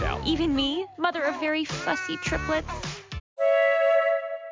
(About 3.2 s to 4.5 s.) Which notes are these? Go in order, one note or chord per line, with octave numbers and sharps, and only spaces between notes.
C#5 E5